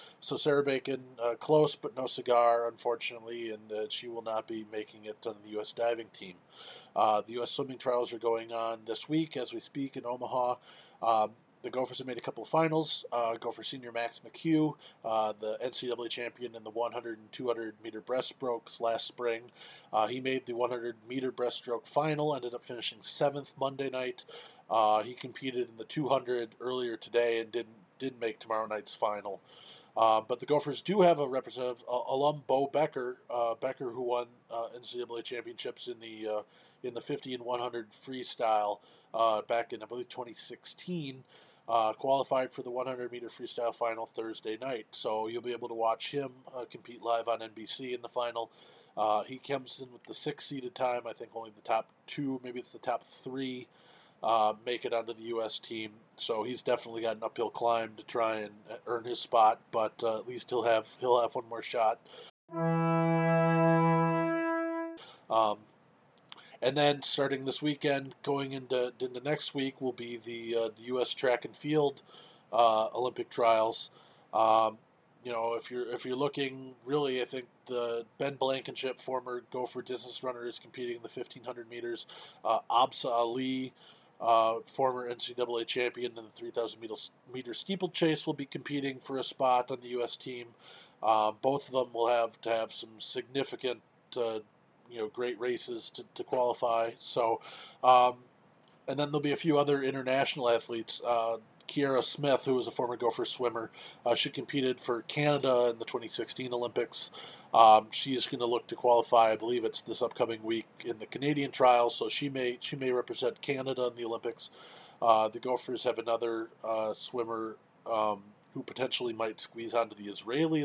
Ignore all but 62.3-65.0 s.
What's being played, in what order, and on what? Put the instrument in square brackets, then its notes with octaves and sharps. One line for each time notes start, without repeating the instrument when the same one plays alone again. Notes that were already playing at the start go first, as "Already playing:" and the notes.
[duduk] E3 [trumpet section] E4